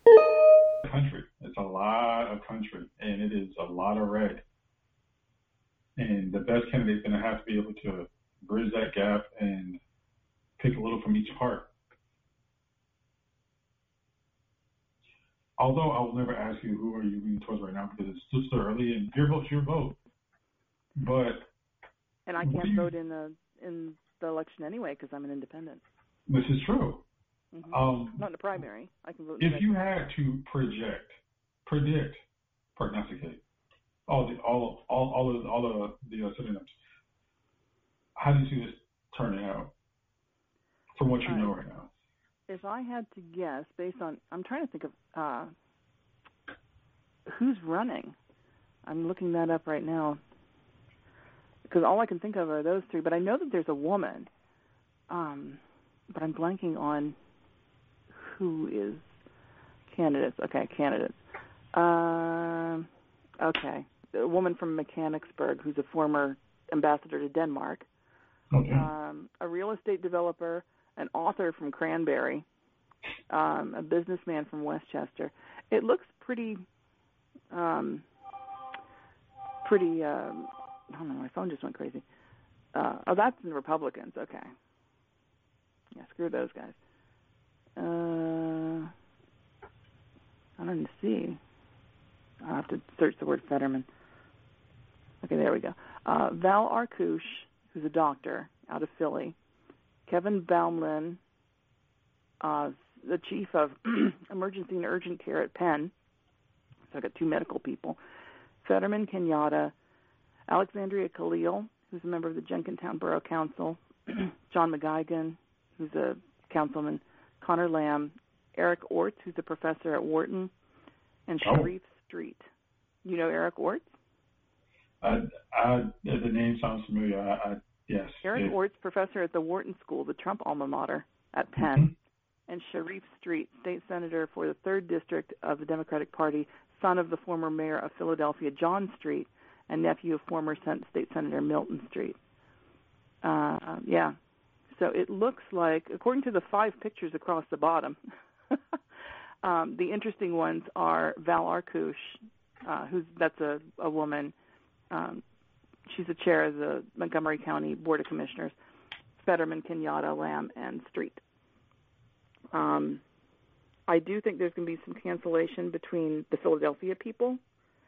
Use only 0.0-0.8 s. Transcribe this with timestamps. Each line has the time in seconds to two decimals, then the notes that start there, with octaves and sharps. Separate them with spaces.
0.07 A#4
0.12 A4
0.17 D#5